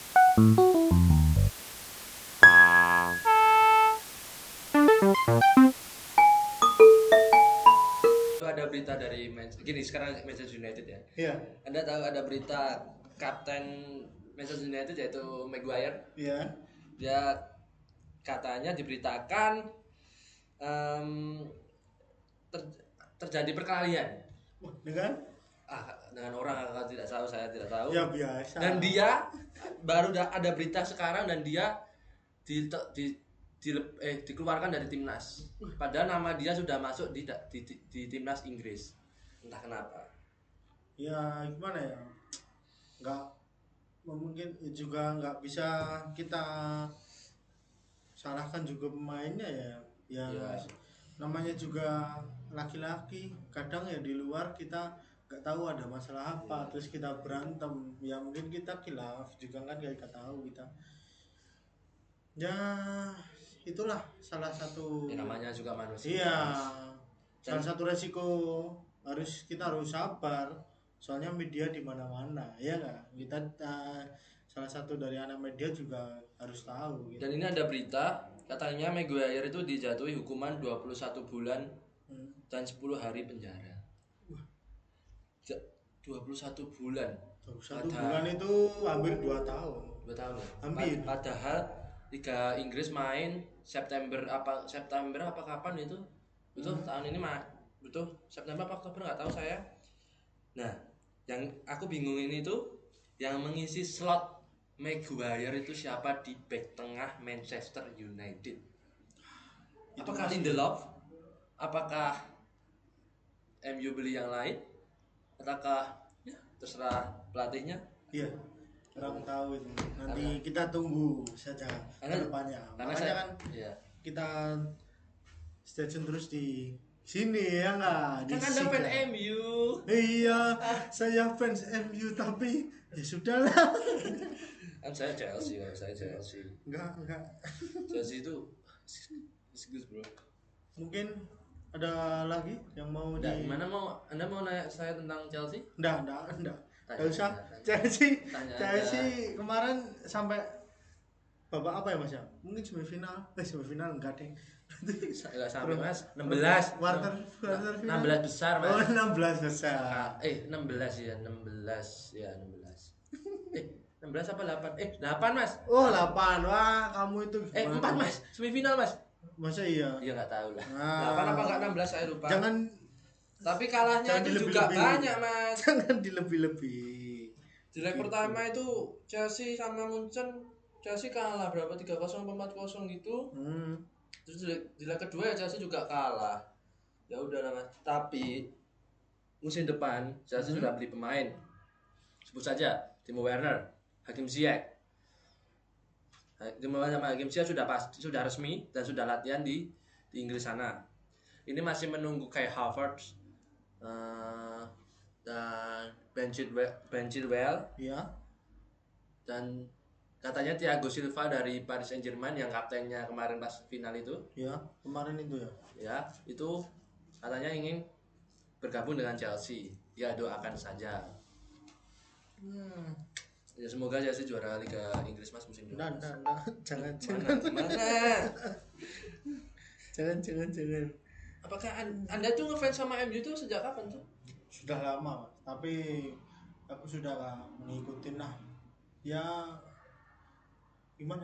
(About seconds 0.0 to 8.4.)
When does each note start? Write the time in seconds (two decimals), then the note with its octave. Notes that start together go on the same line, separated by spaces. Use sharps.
0.16 F#5
0.38 A2
0.58 F#4
0.74 E4
0.91 F2
1.10 D#2
1.36 G1
2.43 F2 G#6
3.26 A4
4.74 D4
4.88 A4
5.02 G3
5.15 C6
5.28 A#2
5.41 G5
5.57 C4
6.18 G#5
6.62 D#6
6.80 A4
7.12 E5
7.33 G#5
7.66 B5
8.04 A#4